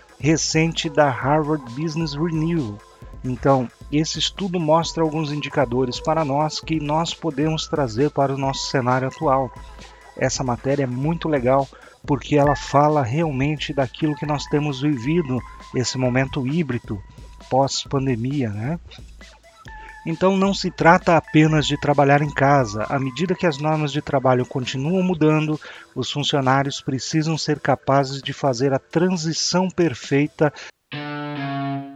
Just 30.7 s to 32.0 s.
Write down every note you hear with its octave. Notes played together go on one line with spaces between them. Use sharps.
D3
C#3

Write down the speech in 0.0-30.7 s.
recente da Harvard Business Review, então, esse estudo mostra alguns indicadores para nós que nós podemos trazer para o nosso cenário atual essa matéria é muito legal porque ela fala realmente daquilo que nós temos vivido esse momento híbrido pós-pandemia, né? Então não se trata apenas de trabalhar em casa. À medida que as normas de trabalho continuam mudando, os funcionários precisam ser capazes de fazer a transição perfeita